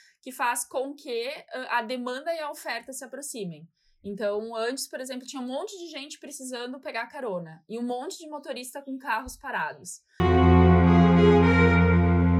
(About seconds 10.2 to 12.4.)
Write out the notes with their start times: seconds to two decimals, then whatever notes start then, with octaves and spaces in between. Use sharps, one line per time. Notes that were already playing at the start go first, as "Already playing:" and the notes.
Already playing: F2 F3 F#4
10.83 G#4
11.13 G#4
11.42 A#4